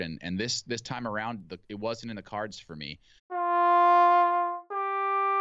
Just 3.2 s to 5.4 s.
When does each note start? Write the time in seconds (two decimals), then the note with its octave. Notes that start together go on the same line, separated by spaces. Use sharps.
3.32 F4
4.72 G4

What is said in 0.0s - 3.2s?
And and this this time around, the, it wasn't in the cards for me,